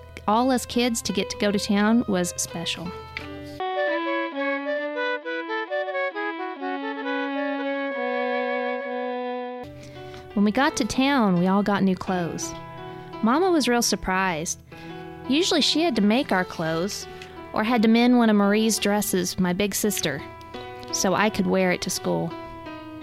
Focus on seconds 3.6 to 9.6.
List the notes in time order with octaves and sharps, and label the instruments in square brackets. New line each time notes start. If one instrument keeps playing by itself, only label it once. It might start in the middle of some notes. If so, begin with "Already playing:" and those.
Already playing: [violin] F#4
[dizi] D5
[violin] E4
[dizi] C#5
[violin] C#4 [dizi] C#5
[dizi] D5
[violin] D4
[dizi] B4
[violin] E4 [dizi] B4
[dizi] A4
[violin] F#4 [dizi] D5
[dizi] D5
C#5
[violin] E4 [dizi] G#4
[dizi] F#4
[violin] C#4 [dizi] F#4
[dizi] A4
A4
[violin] C#4 [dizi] B4
[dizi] D5
B4
C#5
[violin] B3
B3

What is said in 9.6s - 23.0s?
When we got to town, we all got new clothes. Mama was real surprised. Usually she had to make our clothes, or had to mend one of Marie's dresses, my big sister, so I could wear it to school.